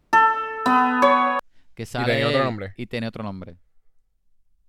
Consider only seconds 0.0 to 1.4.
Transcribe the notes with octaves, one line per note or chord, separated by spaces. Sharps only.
A4
B3
C#5